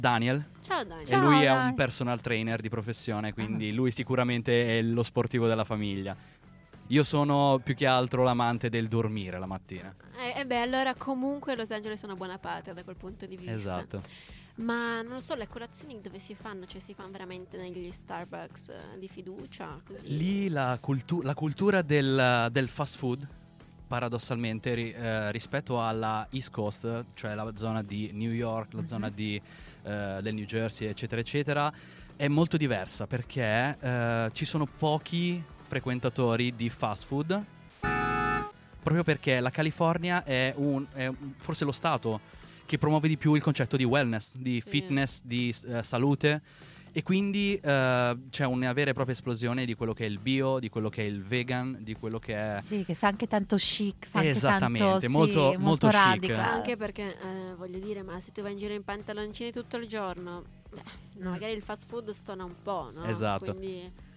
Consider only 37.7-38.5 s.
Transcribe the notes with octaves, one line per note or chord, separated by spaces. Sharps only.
A1 B2 D3 G#4 F#5 E6 A6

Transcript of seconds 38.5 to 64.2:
proprio perché la California è, un- è un- forse lo stato che promuove di più il concetto di wellness, di Sì. fitness, di eh, salute. E quindi eh, c'è una vera e propria esplosione di quello che è il bio, di quello che è il vegan, di quello che è... Sì, che fa anche tanto chic, fa anche Esattamente, tanto, sì, molto- molto chic. Anche perché eh, voglio dire, ma se tu vai in giro in pantaloncini tutto il giorno, beh, Mm. magari il fast food stona un po', no? Esatto. Quindi